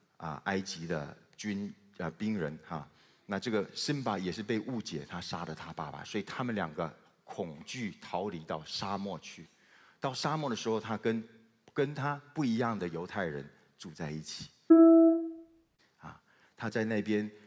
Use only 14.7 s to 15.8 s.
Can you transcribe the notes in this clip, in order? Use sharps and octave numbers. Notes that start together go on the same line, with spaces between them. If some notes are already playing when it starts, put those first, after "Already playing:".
Already playing: E4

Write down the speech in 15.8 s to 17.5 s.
啊。他在那边